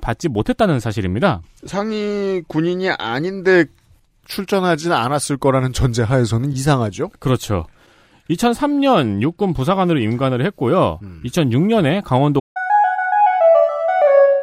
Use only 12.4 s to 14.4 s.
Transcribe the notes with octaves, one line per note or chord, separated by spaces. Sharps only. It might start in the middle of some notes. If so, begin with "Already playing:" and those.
F#5
G#5
F#5
F#5
G#5
F#5
E5
D5
E5
F#5
D5
C#5